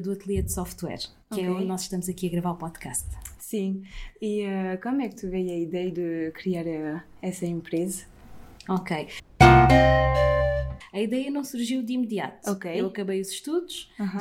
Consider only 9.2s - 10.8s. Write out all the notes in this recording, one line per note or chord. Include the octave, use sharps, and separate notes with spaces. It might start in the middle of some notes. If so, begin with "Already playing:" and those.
C2 A2 A#3 F4 F#5
C4 D#5
D5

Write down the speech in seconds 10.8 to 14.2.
a ideia não surgiu de imediato. Ok. Eu acabei os estudos, Aham.